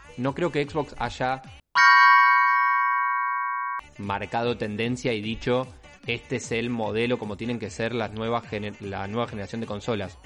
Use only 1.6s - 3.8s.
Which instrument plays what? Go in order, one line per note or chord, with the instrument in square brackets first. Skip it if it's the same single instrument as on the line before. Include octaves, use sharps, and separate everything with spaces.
[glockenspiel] B5 C#6 F6 G6 A#6 C#7